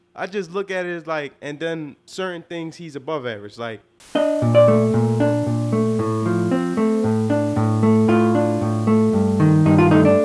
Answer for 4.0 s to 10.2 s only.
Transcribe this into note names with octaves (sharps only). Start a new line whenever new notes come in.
D4 D#5
A#2
D5
A3
A#2
D4
A#2
A3
A2
F3
C4
A3
A2
D4
A2
A3
A2 F4
D4
A2
A3
G2
D#3
G2 D#4
F4
A3 D#4
D4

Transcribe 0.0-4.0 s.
I just look at it as like and then certain things he's above average. Like